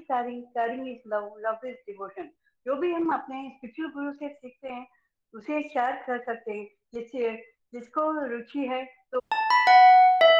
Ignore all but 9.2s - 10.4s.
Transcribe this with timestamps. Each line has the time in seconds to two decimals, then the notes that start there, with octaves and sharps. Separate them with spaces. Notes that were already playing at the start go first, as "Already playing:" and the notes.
9.32 A5
9.50 B5
9.67 F#5
10.21 E5